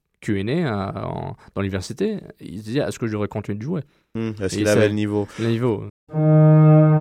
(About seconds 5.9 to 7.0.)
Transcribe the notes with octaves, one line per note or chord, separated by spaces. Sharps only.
D#3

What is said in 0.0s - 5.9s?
Q&A euh, dans l'université, il disait est-ce que j'aurais continué de jouer? Hmm, Est-ce Et qu'il avait le niveau? Le niveau.